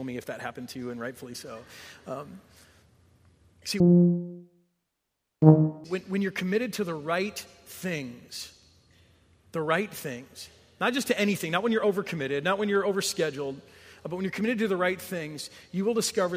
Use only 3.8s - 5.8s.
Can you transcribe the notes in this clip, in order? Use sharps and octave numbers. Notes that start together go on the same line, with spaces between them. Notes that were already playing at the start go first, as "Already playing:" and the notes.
Already playing: F3
D#3